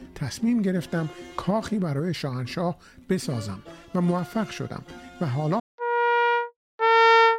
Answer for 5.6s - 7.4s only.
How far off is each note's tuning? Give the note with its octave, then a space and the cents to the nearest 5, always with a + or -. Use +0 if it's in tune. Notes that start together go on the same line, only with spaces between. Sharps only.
A#4 +35
A#4 -40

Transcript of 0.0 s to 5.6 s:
تصمیم گرفتم کاخی برای شاهنشاه بسازم و موفق شدم و حالا